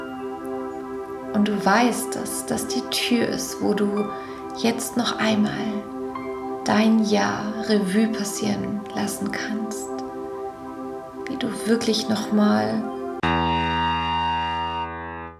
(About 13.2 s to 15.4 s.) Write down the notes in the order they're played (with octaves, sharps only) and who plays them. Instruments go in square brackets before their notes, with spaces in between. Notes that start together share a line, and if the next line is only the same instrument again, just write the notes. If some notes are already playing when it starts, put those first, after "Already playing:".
[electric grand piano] E2 [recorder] A#5